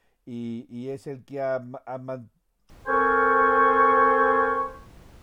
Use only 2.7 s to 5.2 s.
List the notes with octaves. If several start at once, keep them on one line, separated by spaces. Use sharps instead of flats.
C4 A4 A#4 C5 G#5 C#6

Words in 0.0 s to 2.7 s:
y, es el que ha, ha man-